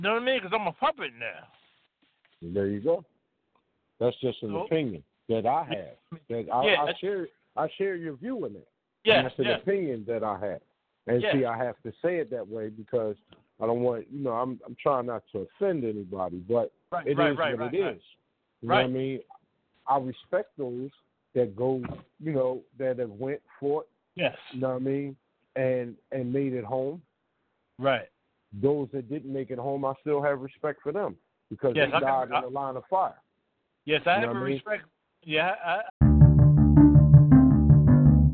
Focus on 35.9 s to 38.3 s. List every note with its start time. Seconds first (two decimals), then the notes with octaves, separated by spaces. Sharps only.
36.02 D2
36.21 D3
36.39 D3
36.57 D2
36.77 D2 D4
36.95 D3
37.14 D3
37.31 D2 C4
37.51 D2
37.70 D3
37.87 D3 B3
38.06 D2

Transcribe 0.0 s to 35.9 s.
know what I mean? Because I'm a puppet now. And there you go. That's just an So- opinion that I have. That I, Yeah, I share. I share your view in that. And Yes, that's an yes, opinion that I have. And Yes. see, I have to say it that way because I don't want, you know, I'm I'm trying not to offend anybody, but right, it is right, right, what right, it right. is. You know what I mean? I respect those that go, you know, that have went, fought, Yes, you know what I mean, and and made it home. right. Those that didn't make it home, I still have respect for them because Yes, they I died I- in the line of fire. Yes, I You have a mean? respect. Yeah, I,